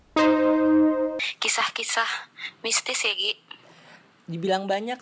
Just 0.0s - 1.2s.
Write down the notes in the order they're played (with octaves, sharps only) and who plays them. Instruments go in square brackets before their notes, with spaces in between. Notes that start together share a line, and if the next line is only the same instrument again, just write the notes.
[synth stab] D#4 C5